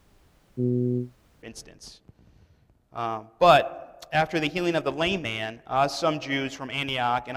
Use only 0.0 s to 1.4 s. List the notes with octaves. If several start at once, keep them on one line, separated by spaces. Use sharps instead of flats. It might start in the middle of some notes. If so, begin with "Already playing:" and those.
B2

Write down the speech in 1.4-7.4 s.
instance. Um, but after the healing of the lame man, uh, some Jews from Antioch and